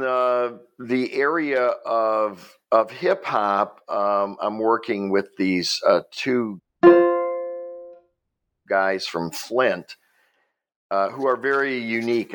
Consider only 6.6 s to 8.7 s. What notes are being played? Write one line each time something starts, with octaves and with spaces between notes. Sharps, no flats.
F4 C5